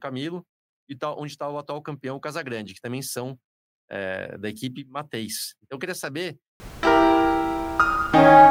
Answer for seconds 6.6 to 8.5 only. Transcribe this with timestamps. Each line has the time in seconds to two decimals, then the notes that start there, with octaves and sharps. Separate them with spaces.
6.83 E4 G4 A#4
7.80 D#6 F6
8.14 D#3 C#4 D#4 G#5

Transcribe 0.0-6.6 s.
Camilo e tá, onde está o atual campeão, o Casagrande, que também são é, da equipe Mateis. Então, eu queria saber